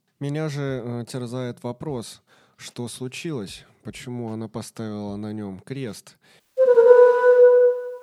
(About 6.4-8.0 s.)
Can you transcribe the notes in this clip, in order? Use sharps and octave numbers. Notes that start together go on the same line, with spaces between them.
C5
B4
A#4
B4